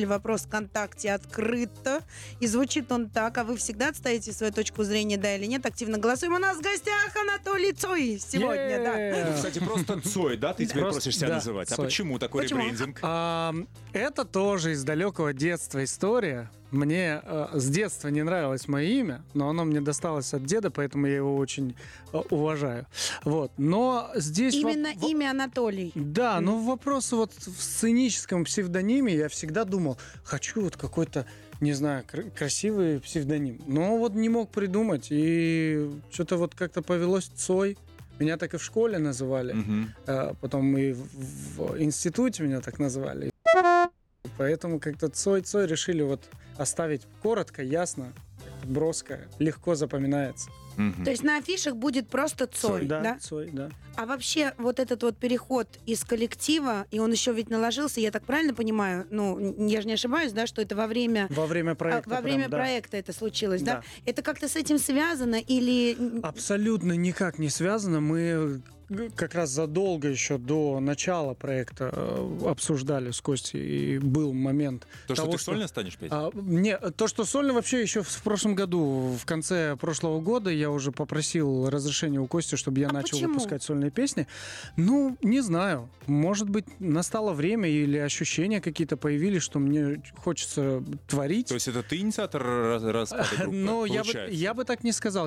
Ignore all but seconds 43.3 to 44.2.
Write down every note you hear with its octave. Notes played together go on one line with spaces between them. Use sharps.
E5
F#4
F4